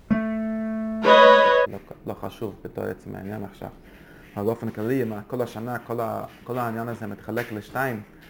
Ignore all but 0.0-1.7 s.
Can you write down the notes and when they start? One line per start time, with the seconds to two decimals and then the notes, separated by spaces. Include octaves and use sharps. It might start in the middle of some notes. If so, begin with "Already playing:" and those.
0.11 A3
1.01 B4 C#5 D#5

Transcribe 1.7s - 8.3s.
לא, לא חשוב בתור עצם העניין עכשיו. אבל באופן כללי, אם כל השנה, כל, ה, כל העניין הזה מתחלק לשתיים,